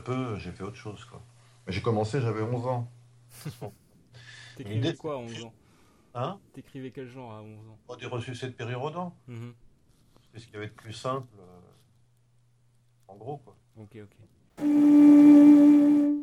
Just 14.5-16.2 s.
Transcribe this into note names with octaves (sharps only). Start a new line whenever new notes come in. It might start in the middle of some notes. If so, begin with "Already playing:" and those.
D4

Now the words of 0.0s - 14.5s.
peu, j'ai fait autre chose quoi. J'ai commencé, j'avais 11 ans. T'écrivais quoi à 11 ans? Hein? T'écrivais quel genre à 11 ans? Oh, Des ressuscités de Périrodan. Mm C'est ce qui avait de plus simple, euh, en gros quoi. Ok, ok.